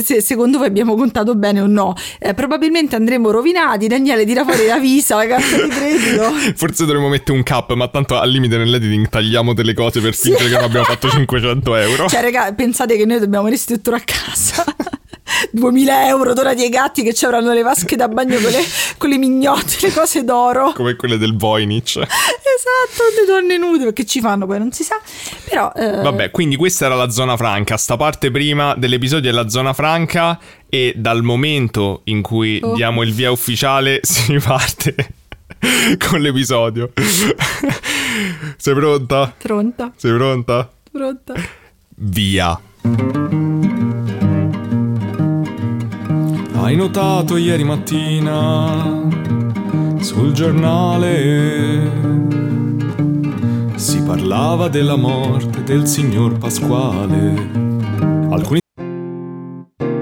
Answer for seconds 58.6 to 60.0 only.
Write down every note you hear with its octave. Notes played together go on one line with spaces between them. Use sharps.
C3 F3 C4 F4
C3 D#3 A#3 C#4 F4